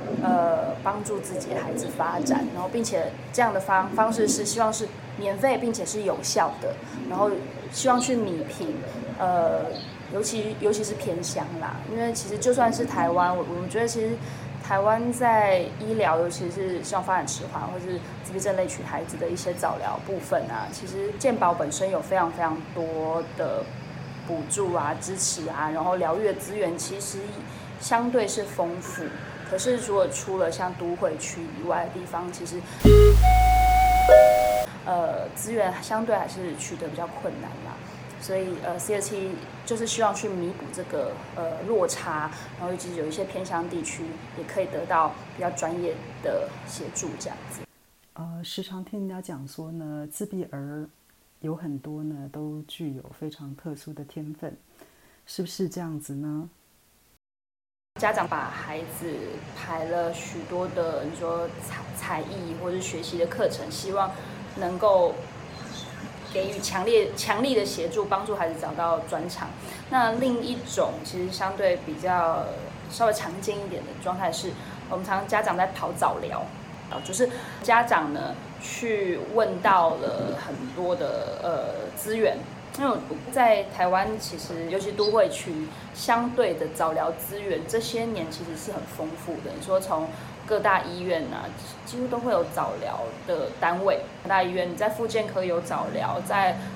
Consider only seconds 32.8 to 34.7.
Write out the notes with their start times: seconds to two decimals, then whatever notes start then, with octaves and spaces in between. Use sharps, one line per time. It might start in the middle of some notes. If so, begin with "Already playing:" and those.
32.85 A1 G#4
33.22 F#5
34.09 C5 D#5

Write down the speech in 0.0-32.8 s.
呃帮助自己的孩子发展，然后并且这样的方方式是希望是免费并且是有效的，然后希望去弥平呃。尤其尤其是偏乡啦，因为其实就算是台湾，我我们觉得其实台湾在医疗，尤其是像发展迟缓或是自闭症类群孩子的一些早疗部分啊，其实健保本身有非常非常多的补助啊、支持啊，然后疗愈的资源其实相对是丰富。可是如果出了像都会区以外的地方，其实